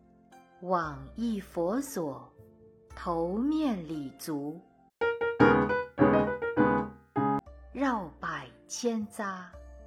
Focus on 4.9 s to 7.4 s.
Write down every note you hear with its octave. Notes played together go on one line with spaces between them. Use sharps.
A#4
A#4
D#2 C#3 G#3 B3 A#4
B4
D#2 C#3 G#3 B3 C#5
D#5
B4
A#4
D#2 C#3 G#3 B3 B4
C#3 G#3 G#4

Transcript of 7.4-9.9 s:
绕百千匝，